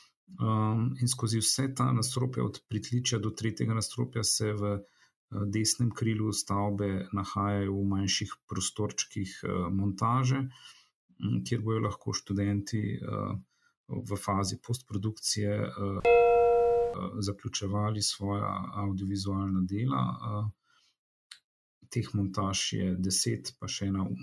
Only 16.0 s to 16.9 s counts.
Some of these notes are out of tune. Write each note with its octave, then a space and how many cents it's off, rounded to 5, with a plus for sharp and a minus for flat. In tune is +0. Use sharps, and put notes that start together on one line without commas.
A#4 +35 F5 +0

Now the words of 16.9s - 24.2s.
zaključevali svoja audiovizualna dela. Uh, teh montaž je deset, pa še ena